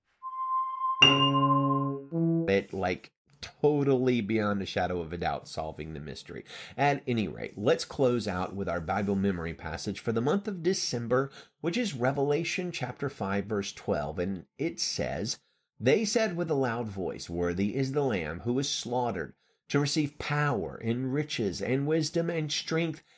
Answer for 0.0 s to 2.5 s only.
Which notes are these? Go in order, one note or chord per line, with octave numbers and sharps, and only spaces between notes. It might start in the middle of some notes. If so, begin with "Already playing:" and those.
C6
C#3 F7
E3